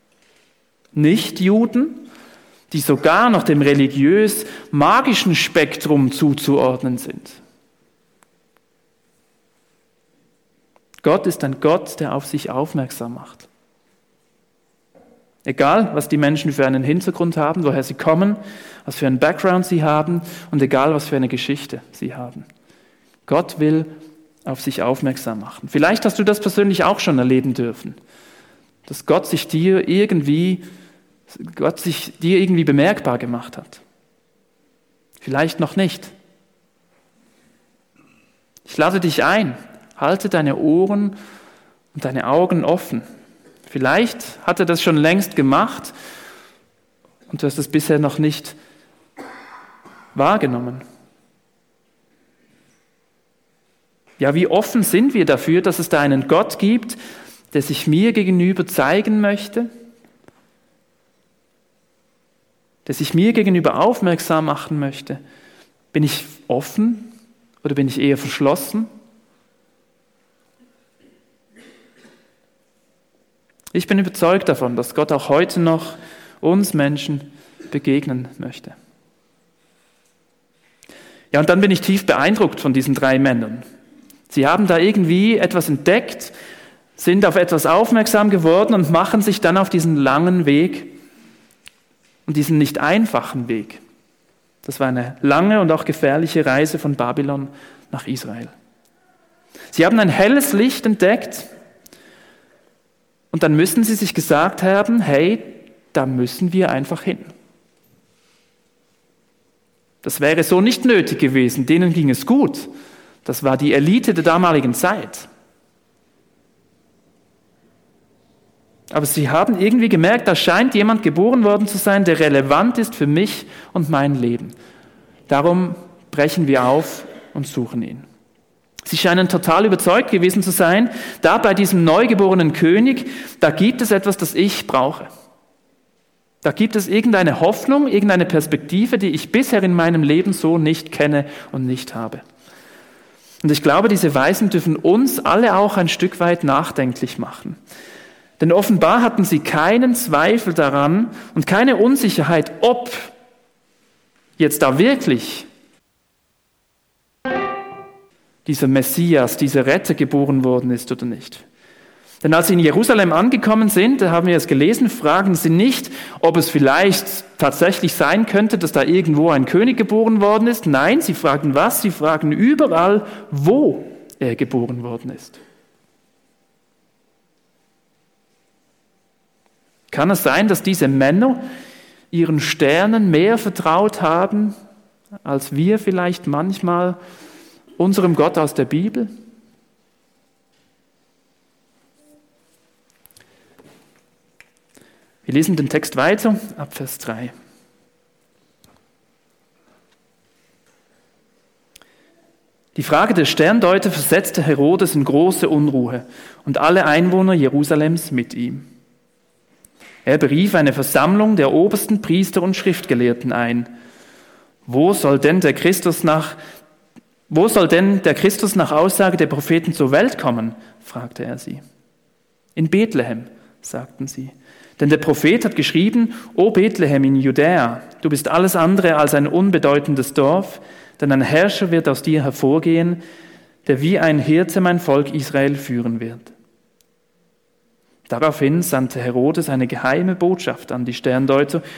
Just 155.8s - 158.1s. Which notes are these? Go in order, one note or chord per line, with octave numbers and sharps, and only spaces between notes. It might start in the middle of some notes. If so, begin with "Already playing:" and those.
C4
F#4
G4